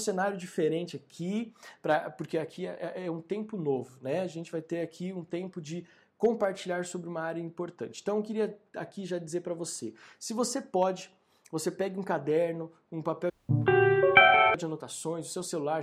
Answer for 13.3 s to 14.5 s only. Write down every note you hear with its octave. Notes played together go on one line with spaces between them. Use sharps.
A#2 D3
F#4 G4
C#5
E5 F#5 G5 E6
A4